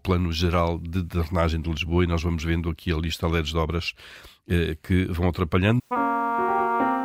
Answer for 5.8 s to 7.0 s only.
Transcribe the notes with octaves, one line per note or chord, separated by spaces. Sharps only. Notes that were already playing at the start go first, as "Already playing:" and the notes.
B3
A#3 C#4
F#4
G4
F#4
C4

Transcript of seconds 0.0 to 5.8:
plano geral de drenagem de Lisboa, e nós vamos vendo aqui a lista de obras uh, que vão atrapalhando.